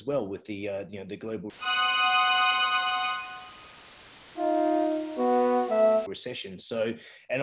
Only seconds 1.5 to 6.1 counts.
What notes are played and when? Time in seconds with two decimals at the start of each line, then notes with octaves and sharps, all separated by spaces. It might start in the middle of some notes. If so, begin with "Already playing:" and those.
1.63 F#5 C6 D#6 F#6
4.38 D#4 F4
5.18 B3 F#4
5.70 A3 E5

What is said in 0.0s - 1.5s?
well with the you know the global